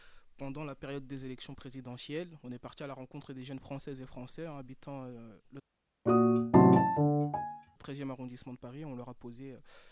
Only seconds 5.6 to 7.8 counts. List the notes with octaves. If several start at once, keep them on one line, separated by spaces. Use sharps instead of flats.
A#2 F#4 D#6
A1 C3 E3 F#3 A5 C6
A5
D3
G#5